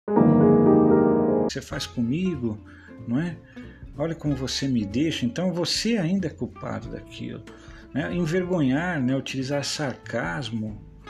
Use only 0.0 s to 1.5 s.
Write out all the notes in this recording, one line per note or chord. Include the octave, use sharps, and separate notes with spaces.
G#3
G1 F2 D#3 A#3
G#3
D#4 G4
G4 A#4
G#4 C5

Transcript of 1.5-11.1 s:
você faz comigo?", não é? Olha como você me deixa. Então você ainda é culpado daquilo. Né? Envergonhar, né? utilizar sarcasmo,